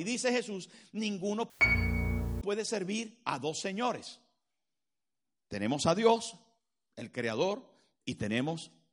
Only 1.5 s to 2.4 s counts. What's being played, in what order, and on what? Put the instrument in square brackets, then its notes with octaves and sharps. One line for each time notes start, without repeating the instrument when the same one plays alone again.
[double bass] A#1 F2 [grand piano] C#7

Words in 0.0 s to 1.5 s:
y dice Jesús, ninguno